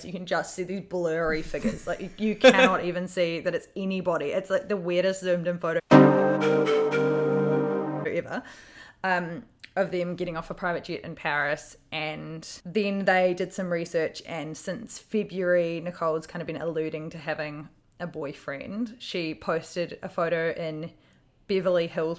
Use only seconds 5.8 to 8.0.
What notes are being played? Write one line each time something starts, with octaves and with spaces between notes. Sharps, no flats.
D3 G3 C4 D#4 C5
A#4
A4
A#4